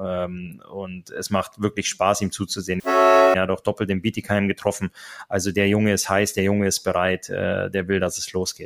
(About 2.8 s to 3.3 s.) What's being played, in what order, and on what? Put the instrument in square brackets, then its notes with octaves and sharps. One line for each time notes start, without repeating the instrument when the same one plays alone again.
[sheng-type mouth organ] C#4 F#4 A4 C#5 E5